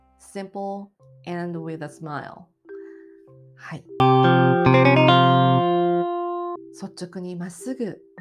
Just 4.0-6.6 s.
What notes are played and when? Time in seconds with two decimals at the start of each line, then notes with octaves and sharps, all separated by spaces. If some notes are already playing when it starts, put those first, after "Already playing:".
Already playing: C3 G4
4.24 F3
4.66 C3
4.74 C4
4.85 C#4
4.96 D#4
5.08 F3 F4